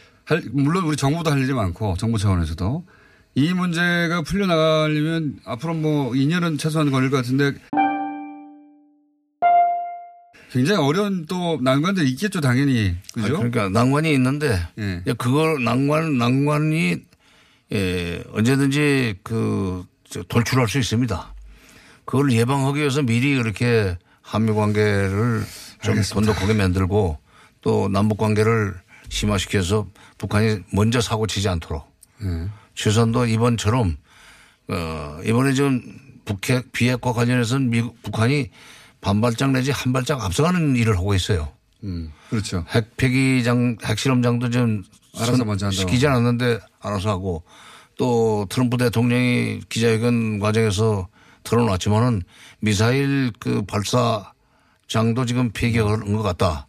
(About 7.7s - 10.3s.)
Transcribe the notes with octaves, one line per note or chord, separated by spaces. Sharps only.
D4 G5
F5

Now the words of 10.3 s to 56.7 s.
굉장히 어려운 또 난관들이 있겠죠 당연히 그죠? 그러니까 낭만이 있는데 예. 그걸 낭만 낭만이 예, 언제든지 그 저, 돌출할 수 있습니다. 그걸 예방하기 위해서 미리 그렇게 한미 관계를 좀 돈독하게 만들고 또 남북 관계를 심화시켜서 북한이 먼저 사고 치지 않도록 예. 최선도 이번처럼 어 이번에 지금 북핵 비핵과 관련해서는 미국 북한이 반 발짝 내지 한 발짝 앞서가는 일을 하고 있어요. 음, 그렇죠. 핵 폐기장 핵실험장도 좀 알아서 선- 먼저 한다고. 시키지 않았는데 알아서 하고 또 트럼프 대통령이 기자회견 과정에서 틀어놨지만은 미사일 그 발사장도 지금 폐기한 것 같다.